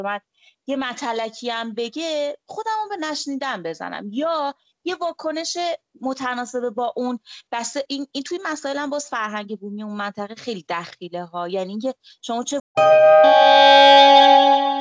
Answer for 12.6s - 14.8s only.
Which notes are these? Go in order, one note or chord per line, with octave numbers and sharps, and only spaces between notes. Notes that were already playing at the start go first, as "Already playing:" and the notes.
D#5 G5
C#4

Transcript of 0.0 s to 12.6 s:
من یه متلکی هم بگه خودم به نشنیدم بزنم. یا یه واکنش متناسب با اون بس این, این توی مسائل هم باز فرهنگ بومی اون منطقه خیلی دخیله ها. یعنی اینکه شما چه